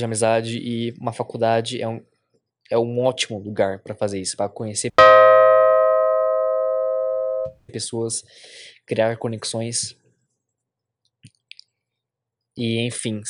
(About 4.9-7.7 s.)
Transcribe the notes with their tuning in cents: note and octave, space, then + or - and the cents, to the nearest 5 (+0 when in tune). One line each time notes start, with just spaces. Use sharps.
C5 +0 D#5 +30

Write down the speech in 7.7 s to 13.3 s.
pessoas, criar conexões e enfim,